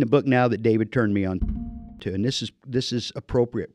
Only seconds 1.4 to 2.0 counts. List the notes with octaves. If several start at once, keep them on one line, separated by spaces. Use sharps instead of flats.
A#3
G#3
A#3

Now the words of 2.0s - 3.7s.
to and this is this is appropriate